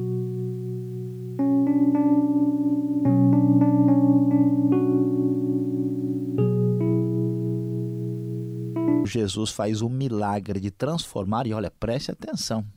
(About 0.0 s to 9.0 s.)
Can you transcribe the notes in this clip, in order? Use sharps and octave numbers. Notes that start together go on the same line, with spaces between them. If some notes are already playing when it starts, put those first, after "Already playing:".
Already playing: B2 F#3 F#4
C#4
D4
D4
B2 F#3 C#4
D4
D4
C#4
D4
F#4
B2 F#3 G#4
E4
E4
D4